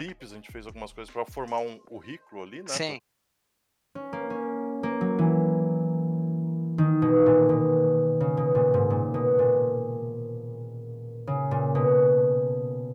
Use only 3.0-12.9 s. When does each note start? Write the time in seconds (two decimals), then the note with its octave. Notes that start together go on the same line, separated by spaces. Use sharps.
3.95 C#4
4.13 A#3
4.30 C#4
4.83 A#3
5.01 F#3
5.19 E3
6.78 D#3
7.02 B2
7.26 A#2
7.49 B2
8.20 C#3
8.37 B2
8.55 A#2
8.74 G#2
8.90 A#2
9.14 B2
9.39 A#2
11.27 C#3
11.51 A#2
11.75 B2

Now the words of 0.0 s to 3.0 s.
Clipes, a gente fez algumas coisas pra formar um currículo ali, né? Sim.